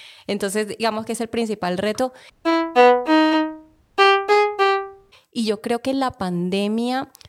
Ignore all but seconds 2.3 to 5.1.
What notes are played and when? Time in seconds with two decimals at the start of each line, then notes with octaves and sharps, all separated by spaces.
2.46 E4
2.76 B3
3.07 D#4
3.98 G4
4.29 G#4
4.59 G4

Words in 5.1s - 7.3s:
y yo creo que la pandemia